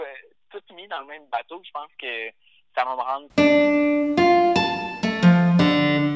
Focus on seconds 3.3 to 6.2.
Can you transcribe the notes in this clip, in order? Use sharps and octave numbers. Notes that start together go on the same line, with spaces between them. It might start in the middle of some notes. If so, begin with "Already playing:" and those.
D4
F4
A5
A3
F3
D3